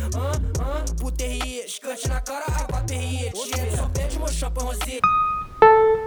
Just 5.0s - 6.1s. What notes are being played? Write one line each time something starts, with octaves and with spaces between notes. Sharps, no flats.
D#6
A4